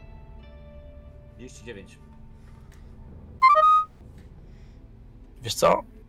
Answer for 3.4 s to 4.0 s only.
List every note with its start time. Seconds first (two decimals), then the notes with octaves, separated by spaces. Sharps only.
3.43 C6
3.49 D6
3.55 D#5
3.62 D#6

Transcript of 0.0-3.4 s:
39.